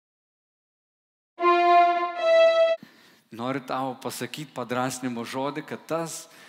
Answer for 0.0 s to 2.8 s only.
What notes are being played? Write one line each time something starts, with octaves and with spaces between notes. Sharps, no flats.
F4
E5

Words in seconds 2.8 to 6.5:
Noriu tau pasakyti padrasnimo žodį, kad tas,